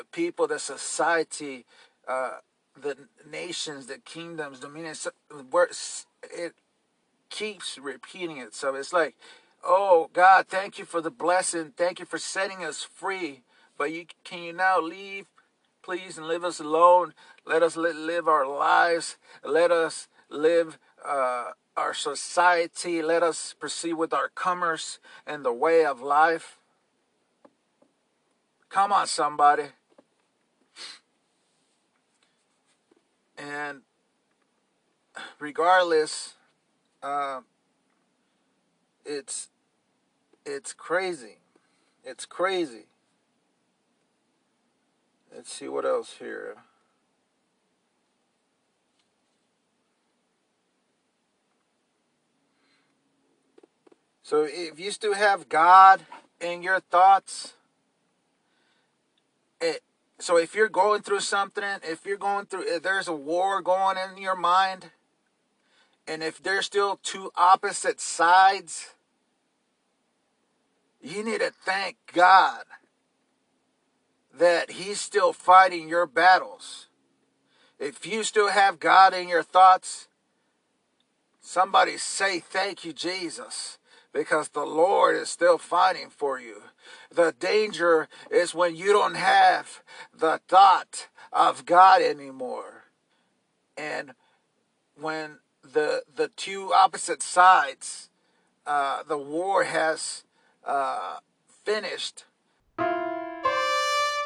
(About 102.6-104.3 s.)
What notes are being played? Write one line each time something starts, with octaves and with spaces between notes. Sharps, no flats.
E4 F4
C5 D5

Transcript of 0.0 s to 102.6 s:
people, the society, uh, the nations, the kingdoms, dominions, it keeps repeating itself. It's like, oh God, thank you for the blessing, thank you for setting us free, but you can you now leave, please, and leave us alone. Let us live our lives. Let us live. Uh, our society, let us proceed with our commerce and the way of life. Come on, somebody. And regardless, uh, it's it's crazy. It's crazy. Let's see what else here. So if you still have God in your thoughts, it, so if you're going through something, if you're going through, if there's a war going in your mind, and if there's still two opposite sides, you need to thank God that He's still fighting your battles. If you still have God in your thoughts, somebody say, Thank you, Jesus because the Lord is still fighting for you. The danger is when you don't have the thought of God anymore. And when the the two opposite sides, uh, the war has uh, finished,